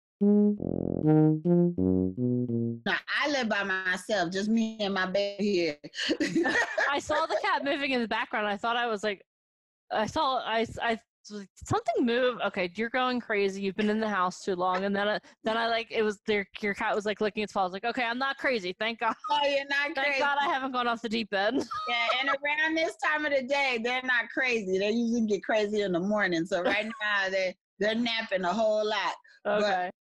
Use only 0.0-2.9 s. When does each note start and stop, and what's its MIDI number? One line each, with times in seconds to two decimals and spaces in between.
0.21 0.49 56
0.59 1.02 29
1.03 1.33 51
1.45 1.66 53
1.78 2.06 42
2.18 2.48 47
2.49 2.72 46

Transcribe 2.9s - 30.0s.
know, I live by myself, just me and my baby here. I saw the cat moving in the background. I thought I was like, I saw, I, I, something move. Okay, you're going crazy. You've been in the house too long. And then, I, then I like, it was their, your cat was like licking its paw. I was like, okay, I'm not crazy. Thank God. oh, you're not Thank crazy. God I haven't gone off the deep end. Yeah, and around this time of the day, they're not crazy. They usually get crazy in the morning. So right now they they're napping a whole lot. Okay.